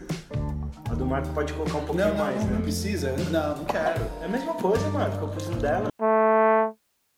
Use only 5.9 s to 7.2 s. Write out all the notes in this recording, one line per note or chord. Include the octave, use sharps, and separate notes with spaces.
A3